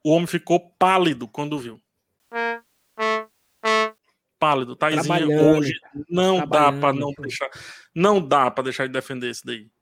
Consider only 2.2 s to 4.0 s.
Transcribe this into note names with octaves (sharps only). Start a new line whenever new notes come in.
A#3
A3
A3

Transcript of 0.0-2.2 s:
O homem ficou pálido quando viu.